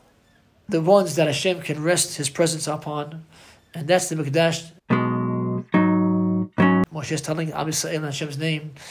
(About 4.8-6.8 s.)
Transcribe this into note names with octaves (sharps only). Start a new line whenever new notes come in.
B1 B2 G#3
G#2 F#3 D#4
G#2 F#3 C#4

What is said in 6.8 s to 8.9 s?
Moshe is telling Am Yisrael in Hashem's name,